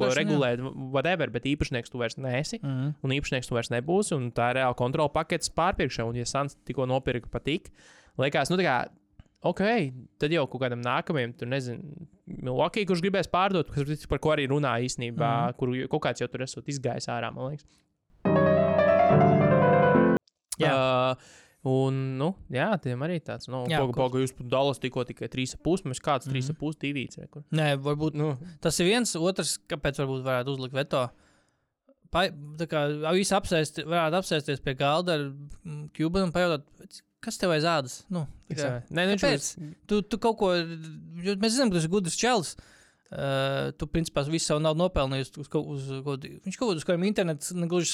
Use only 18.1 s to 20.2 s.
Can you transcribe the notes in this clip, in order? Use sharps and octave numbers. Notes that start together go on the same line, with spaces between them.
F#2 D#3 G3 D#5
C#5
D#5
E5
D#5
D5
E5
F5
A1 G2 D3 F#3 E5
F5
E5
D5
C5
B4
C5
B4
F3 A3 C4